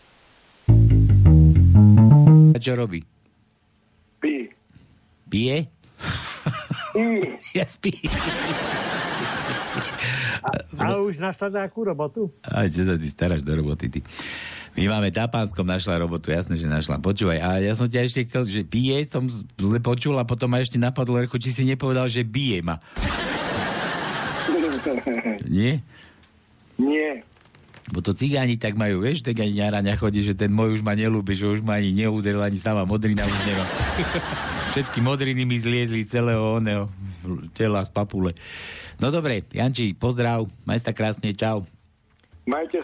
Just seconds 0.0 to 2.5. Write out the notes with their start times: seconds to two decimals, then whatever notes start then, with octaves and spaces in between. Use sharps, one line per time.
0.69 A1
0.90 G#1
1.09 G1
1.25 D#2
1.55 F1
1.75 G#2
1.97 A2
2.11 D3
2.27 D#3